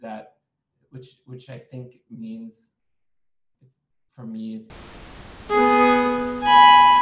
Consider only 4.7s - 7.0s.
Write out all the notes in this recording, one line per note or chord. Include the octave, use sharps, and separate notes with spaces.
B3 G#4
G#5 B5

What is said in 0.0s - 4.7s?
that, which, which I think means it's, for me, it's